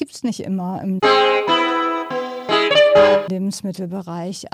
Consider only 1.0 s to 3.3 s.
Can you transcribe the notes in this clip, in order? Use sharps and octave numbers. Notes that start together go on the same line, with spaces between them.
G#3 C4 G#4
B3 E4
B3
G#3 E4 G#4
C#5 D5
G2 G3 G#4